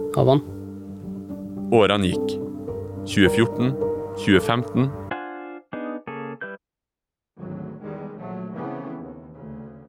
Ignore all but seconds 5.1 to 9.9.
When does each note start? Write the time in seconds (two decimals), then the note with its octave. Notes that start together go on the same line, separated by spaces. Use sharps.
5.11 D4 F4 C5 F#5 G#5
5.73 B3 D4 D#4 G#4
6.07 C#3 A#3 G#4 A4
6.41 G3 E4 B4 G6
7.39 G#1 D2 A2 F#3
7.82 E2 D#3 G3 G#3
8.15 A#1 F#3 A3
8.54 C#3 E3 F3 A3 B3 C4
9.00 D#2
9.33 D2 C#3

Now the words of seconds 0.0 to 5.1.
av han. Årene gikk. 2014, 2015,